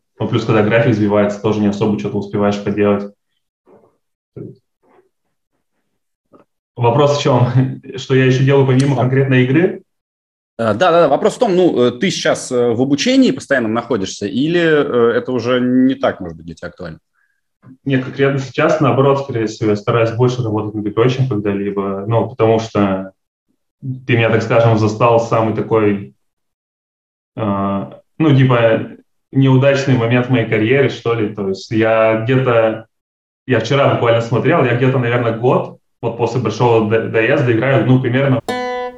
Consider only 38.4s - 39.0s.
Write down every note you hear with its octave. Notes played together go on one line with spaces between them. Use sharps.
B3